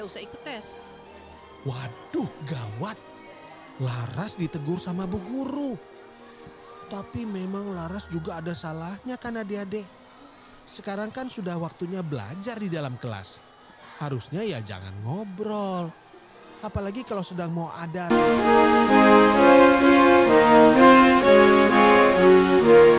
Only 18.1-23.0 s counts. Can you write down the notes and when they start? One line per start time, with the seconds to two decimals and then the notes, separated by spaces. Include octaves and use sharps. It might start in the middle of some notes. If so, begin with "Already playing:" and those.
Already playing: D#3 A#3 F4
18.43 A#3 D#4 G#4
18.90 G#3 C4 D#4 G#4 C5
19.36 C#4 F4 C5
19.83 C#4 F4 C5
20.30 D#3 A#3 D#4
20.76 C4 F4 C5
21.23 G#3 C#4 F#4 C#5
21.70 G#3 C4 F4 G#4 C#5
22.17 F#3 C#4 F#4
22.63 D#3 A#3 F4 A#4 C#5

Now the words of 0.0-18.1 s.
usah ikut tes. Waduh, gawat. Laras ditegur sama bu guru. Tapi memang Laras juga ada salahnya kan adik-adik. Sekarang kan sudah waktunya belajar di dalam kelas. harusnya ya jangan ngobrol. Apalagi kalau sedang mau ada